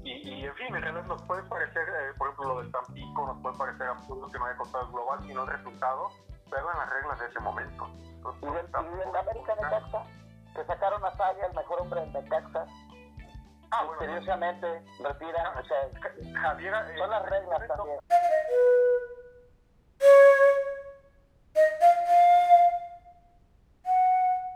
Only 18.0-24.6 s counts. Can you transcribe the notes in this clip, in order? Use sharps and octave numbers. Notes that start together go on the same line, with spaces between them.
F5
F5
D#5
B4
C#5
D#5
F5
F5
F#5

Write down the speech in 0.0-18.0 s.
y, y, en fin, en realidad nos puede parecer, eh, por ejemplo, lo del Tampico, nos puede parecer absurdo que no haya costado el global, sino el resultado, pero en las reglas de ese momento. Entonces, ¿Y, el, y el América de Caxa? Que sacaron a Saya, el mejor hombre de Necaxa. Ah, misteriosamente retira, o sea, Javier, eh, son las reglas también,